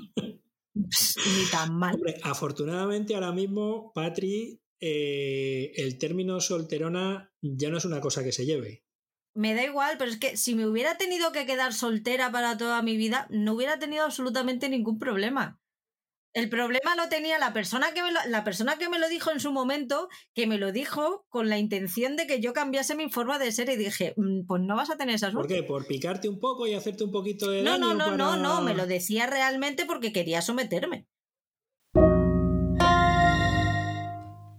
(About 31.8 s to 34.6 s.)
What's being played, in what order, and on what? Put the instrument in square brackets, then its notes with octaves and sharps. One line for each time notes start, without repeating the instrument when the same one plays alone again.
[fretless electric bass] B1 F2 [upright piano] F#4 D#5
[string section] G#1 F5 A#6 [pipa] F4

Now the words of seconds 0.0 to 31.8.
Ni tan mal. afortunadamente ahora mismo, Patri, eh, el término solterona ya no es una cosa que se lleve. Me da igual, pero es que si me hubiera tenido que quedar soltera para toda mi vida, no hubiera tenido absolutamente ningún problema. El problema lo tenía la persona, que me lo, la persona que me lo dijo en su momento, que me lo dijo con la intención de que yo cambiase mi forma de ser y dije, mm, pues no vas a tener esa suerte. ¿Por qué? ¿Por picarte un poco y hacerte un poquito de... No, no, no, no, no, me lo decía realmente porque quería someterme.